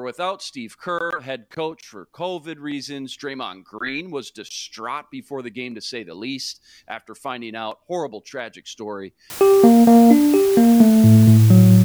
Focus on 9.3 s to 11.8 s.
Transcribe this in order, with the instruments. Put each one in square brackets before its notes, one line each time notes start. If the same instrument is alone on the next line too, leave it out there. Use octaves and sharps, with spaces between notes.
[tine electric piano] G4
A#3
A#3
D4
G4
A#3
A3
A2
A2
F#3